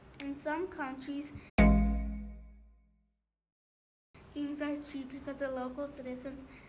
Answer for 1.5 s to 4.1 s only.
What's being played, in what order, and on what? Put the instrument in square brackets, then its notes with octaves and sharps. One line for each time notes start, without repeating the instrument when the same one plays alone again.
[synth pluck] A1 G#3 F5 C#7